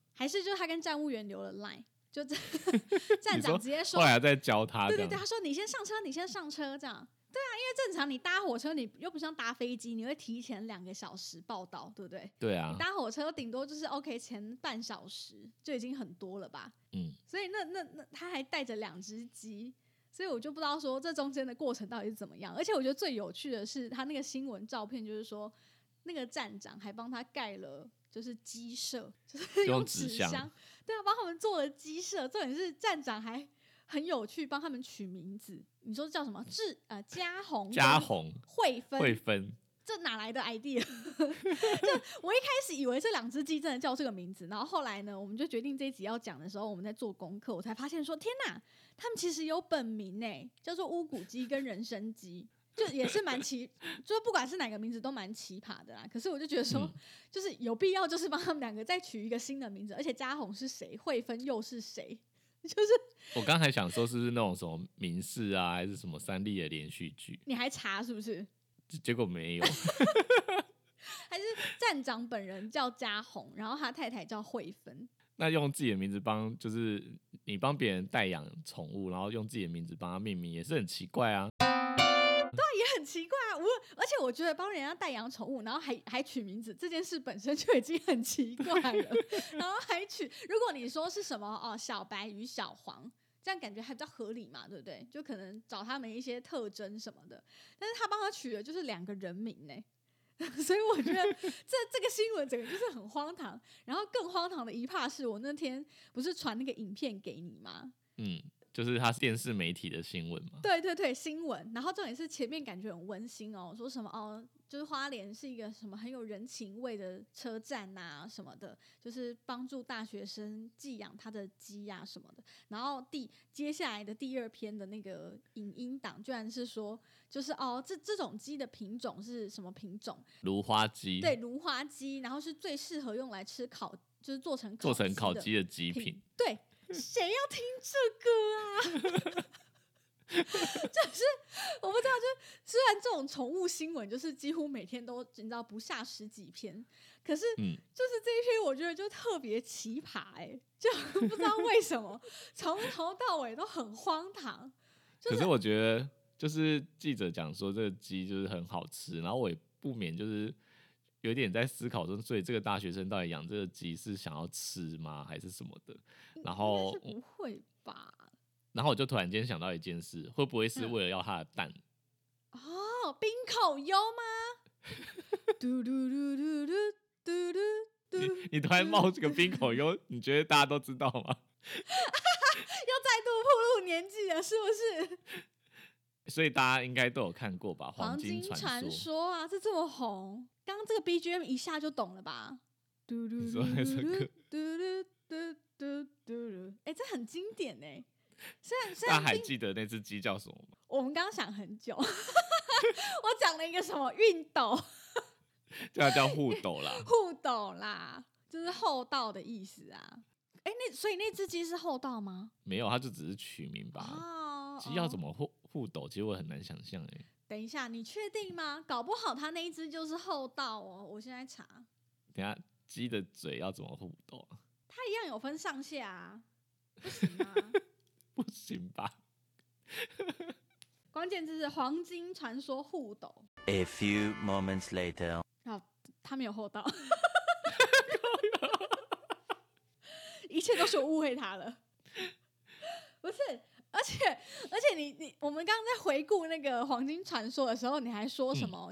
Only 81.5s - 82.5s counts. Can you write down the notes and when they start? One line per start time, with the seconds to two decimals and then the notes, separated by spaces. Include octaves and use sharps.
81.60 B3 C4
81.98 F4 D5 F#5